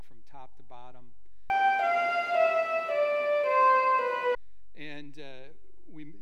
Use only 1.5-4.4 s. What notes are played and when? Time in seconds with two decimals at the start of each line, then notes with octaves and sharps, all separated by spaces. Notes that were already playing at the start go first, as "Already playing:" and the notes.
Already playing: G5
1.82 F5
2.37 E5
2.92 D5
3.47 C5
4.01 B4